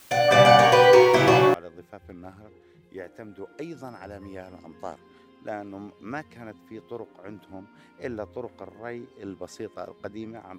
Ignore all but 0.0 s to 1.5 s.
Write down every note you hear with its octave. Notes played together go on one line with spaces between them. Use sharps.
D5 F#5
C#3 G3 D5 F#5
D5 F#5
A#4 C#5
G4 B4
F#4 A#4
C#3 F#3 E4 G4
D4 F#4